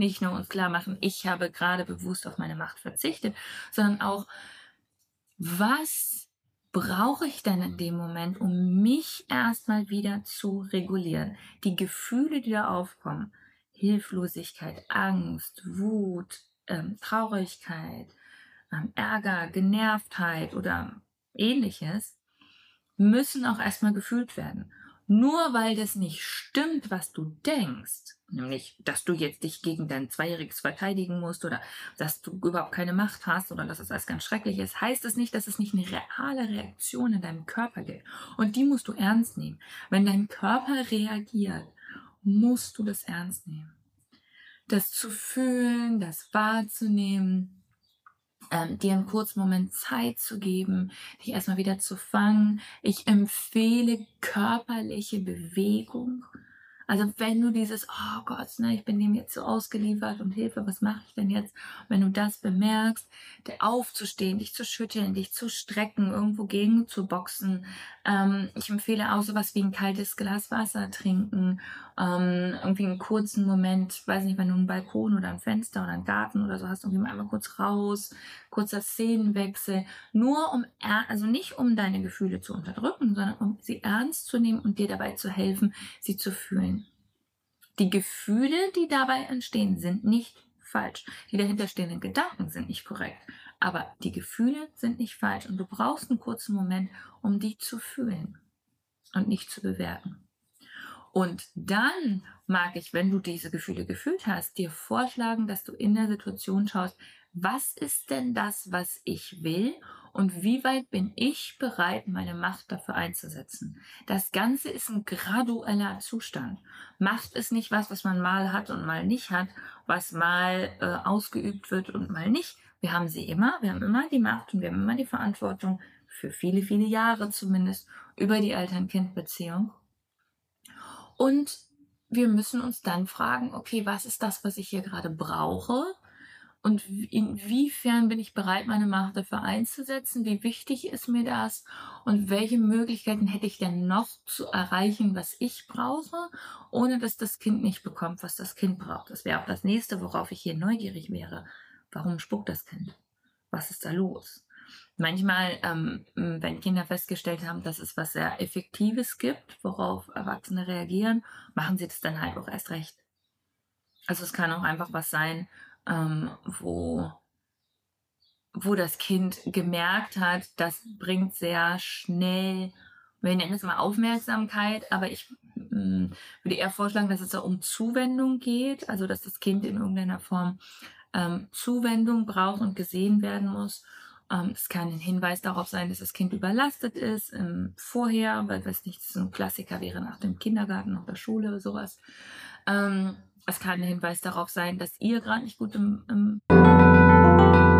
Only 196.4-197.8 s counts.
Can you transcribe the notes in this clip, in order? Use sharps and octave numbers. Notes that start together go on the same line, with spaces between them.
F2 D3 G3 B3 B4
A4
B4
B4
A4
F4
G4
B4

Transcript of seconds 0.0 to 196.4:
Nicht nur uns klar machen, ich habe gerade bewusst auf meine Macht verzichtet, sondern auch, was brauche ich denn in dem Moment, um mich erstmal wieder zu regulieren? Die Gefühle, die da aufkommen, Hilflosigkeit, Angst, Wut, ähm, Traurigkeit, Ärger, Genervtheit oder ähnliches, müssen auch erstmal gefühlt werden. Nur weil das nicht stimmt, was du denkst, nämlich, dass du jetzt dich gegen dein Zweijähriges verteidigen musst oder dass du überhaupt keine Macht hast oder dass es alles ganz schrecklich ist, heißt es das nicht, dass es nicht eine reale Reaktion in deinem Körper gibt. Und die musst du ernst nehmen. Wenn dein Körper reagiert, musst du das ernst nehmen. Das zu fühlen, das wahrzunehmen, ähm, dir einen kurzen Moment Zeit zu geben, dich erstmal wieder zu fangen. Ich empfehle körperliche Bewegung. Also wenn du dieses, oh Gott, ne, ich bin dem jetzt so ausgeliefert und Hilfe, was mache ich denn jetzt? Wenn du das bemerkst, aufzustehen, dich zu schütteln, dich zu strecken, irgendwo gegen zu boxen. Ähm, ich empfehle auch sowas wie ein kaltes Glas Wasser trinken, ähm, irgendwie einen kurzen Moment, weiß nicht, wenn du einen Balkon oder ein Fenster oder einen Garten oder so hast, irgendwie mal einmal kurz raus, kurzer Szenenwechsel, nur um, also nicht um deine Gefühle zu unterdrücken, sondern um sie ernst zu nehmen und dir dabei zu helfen, sie zu fühlen. Die Gefühle, die dabei entstehen, sind nicht falsch. Die dahinterstehenden Gedanken sind nicht korrekt. Aber die Gefühle sind nicht falsch und du brauchst einen kurzen Moment, um die zu fühlen und nicht zu bewerten. Und dann mag ich, wenn du diese Gefühle gefühlt hast, dir vorschlagen, dass du in der Situation schaust, was ist denn das, was ich will und wie weit bin ich bereit, meine Macht dafür einzusetzen. Das Ganze ist ein gradueller Zustand. Macht ist nicht was, was man mal hat und mal nicht hat, was mal äh, ausgeübt wird und mal nicht. Wir haben sie immer, wir haben immer die Macht und wir haben immer die Verantwortung, für viele, viele Jahre zumindest, über die Eltern-Kind-Beziehung. Und wir müssen uns dann fragen, okay, was ist das, was ich hier gerade brauche? Und inwiefern bin ich bereit, meine Macht dafür einzusetzen? Wie wichtig ist mir das? Und welche Möglichkeiten hätte ich denn noch zu erreichen, was ich brauche, ohne dass das Kind nicht bekommt, was das Kind braucht? Das wäre auch das nächste, worauf ich hier neugierig wäre. Warum spuckt das Kind? Was ist da los? Manchmal, ähm, wenn Kinder festgestellt haben, dass es was sehr Effektives gibt, worauf Erwachsene reagieren, machen sie das dann halt auch erst recht. Also es kann auch einfach was sein, ähm, wo, wo das Kind gemerkt hat, das bringt sehr schnell, wir nennen es mal Aufmerksamkeit, aber ich mh, würde eher vorschlagen, dass es da um Zuwendung geht, also dass das Kind in irgendeiner Form ähm, Zuwendung braucht und gesehen werden muss. Ähm, es kann ein Hinweis darauf sein, dass das Kind überlastet ist ähm, vorher, weil das nicht so ein Klassiker wäre nach dem Kindergarten, nach der Schule oder sowas. Ähm, es kann ein Hinweis darauf sein, dass ihr gerade nicht gut in, in